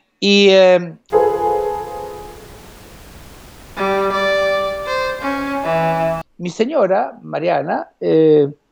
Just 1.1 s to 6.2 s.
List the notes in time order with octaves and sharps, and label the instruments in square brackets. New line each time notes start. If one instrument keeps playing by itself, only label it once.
[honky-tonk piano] F4 G#4 A4 B4 C5
[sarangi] G3
D5
C5
C#4
E3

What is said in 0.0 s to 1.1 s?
Y eh,